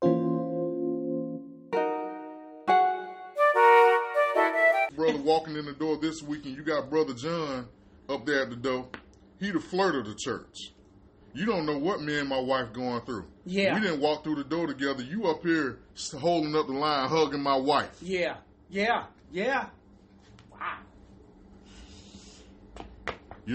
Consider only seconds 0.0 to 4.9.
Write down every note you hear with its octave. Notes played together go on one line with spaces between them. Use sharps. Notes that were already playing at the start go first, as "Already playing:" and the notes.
E3 A#3 C#4 F4 C5
D#4 F#4 A#4
F#4 G#4 F#5
D5
F#4 A#4
D5
E4 F#4 A4 D#5
E5
G5